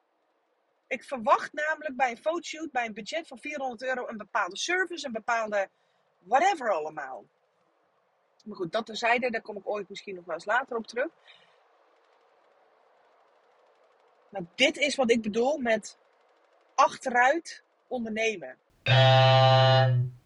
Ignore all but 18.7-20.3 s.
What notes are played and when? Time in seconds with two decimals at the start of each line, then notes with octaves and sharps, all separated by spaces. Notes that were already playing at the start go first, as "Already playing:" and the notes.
18.87 B2 C5 E5